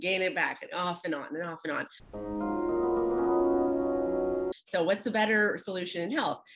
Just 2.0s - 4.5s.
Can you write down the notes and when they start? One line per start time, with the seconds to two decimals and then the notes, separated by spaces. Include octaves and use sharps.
2.13 G#2 D#4
2.40 F#3 F4
2.69 A#2 D#4
2.83 B3
2.96 A#2 A#3
3.11 B3
3.18 C#4
3.23 B2 D#4
3.52 B2
3.79 F#3
4.06 F#3
4.34 F#3